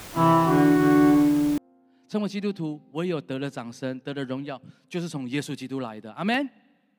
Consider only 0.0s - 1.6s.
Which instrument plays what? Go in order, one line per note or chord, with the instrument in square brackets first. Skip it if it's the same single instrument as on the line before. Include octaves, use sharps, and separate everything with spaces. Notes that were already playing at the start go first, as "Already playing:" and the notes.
[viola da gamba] C3 E3 [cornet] E4
[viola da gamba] D3 [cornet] F#4
[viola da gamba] D3